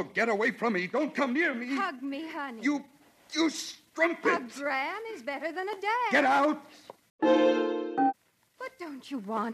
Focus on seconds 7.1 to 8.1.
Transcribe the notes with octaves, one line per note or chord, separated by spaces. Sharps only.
A#3 D#4 F4 A4 C5
C#4